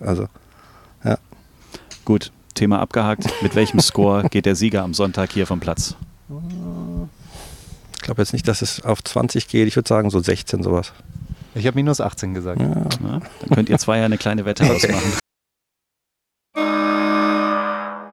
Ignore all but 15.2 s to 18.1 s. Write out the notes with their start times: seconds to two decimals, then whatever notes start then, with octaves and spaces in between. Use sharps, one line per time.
16.57 E2 G#2 G#3 D#4 D5 D6 D#6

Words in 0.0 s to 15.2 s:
Also, ja. Gut, Thema abgehakt. Mit welchem Score geht der Sieger am Sonntag hier vom Platz? Ich glaube jetzt nicht, dass es auf 20 geht. Ich würde sagen so 16 sowas. Ich habe minus 18 gesagt. Ja. Ja, dann könnt ihr zwei ja eine kleine Wette ausmachen.